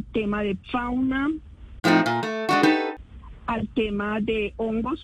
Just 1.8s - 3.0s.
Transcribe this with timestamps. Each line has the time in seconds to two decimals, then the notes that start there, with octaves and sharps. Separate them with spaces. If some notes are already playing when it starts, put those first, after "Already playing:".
1.84 A2 F3 A3 C4 D#4
2.06 A#2
2.23 A3
2.49 G#3 D4 F#4
2.63 D#4 G4 A4 B4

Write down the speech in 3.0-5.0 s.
al tema de hongos,